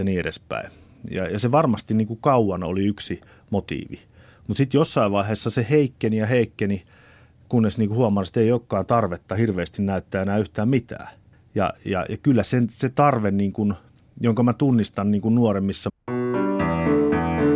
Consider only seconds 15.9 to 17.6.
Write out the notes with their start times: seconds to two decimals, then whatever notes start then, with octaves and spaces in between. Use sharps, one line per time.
16.08 B2
16.34 G3 D4
16.59 E2
16.86 D3 A3
17.12 E2
17.38 D3 A3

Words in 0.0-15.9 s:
niin edespäin. Ja, ja se varmasti niin kuin kauan oli yksi motiivi. Mutta sitten jossain vaiheessa se heikkeni ja heikkeni, kunnes niin huomasin, että ei olekaan tarvetta hirveästi näyttää enää yhtään mitään. Ja, ja, ja kyllä sen, se tarve, niin kuin, jonka mä tunnistan niin kuin nuoremmissa